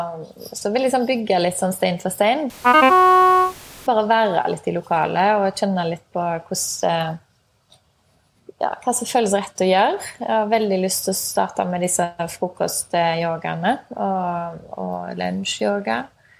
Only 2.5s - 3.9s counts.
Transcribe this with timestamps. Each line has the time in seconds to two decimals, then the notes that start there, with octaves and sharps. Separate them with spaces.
2.65 B3
2.73 D#4
2.82 C4
2.90 F#4